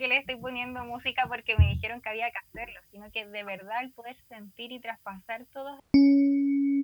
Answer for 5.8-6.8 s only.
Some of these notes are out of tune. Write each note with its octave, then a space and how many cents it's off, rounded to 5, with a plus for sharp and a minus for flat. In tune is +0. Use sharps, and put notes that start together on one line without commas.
C#4 +10